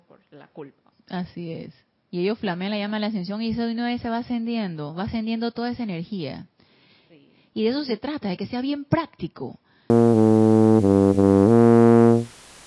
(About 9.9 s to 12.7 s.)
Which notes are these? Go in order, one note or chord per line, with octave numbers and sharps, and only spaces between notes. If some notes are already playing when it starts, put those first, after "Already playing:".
Already playing: A#2
A2
G2
G2
A#2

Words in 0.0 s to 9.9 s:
por la culpa. Así es. Y ellos flamean la llama de la ascensión y eso de una vez se va ascendiendo va ascendiendo toda esa energía. Y de eso se trata de que sea bien práctico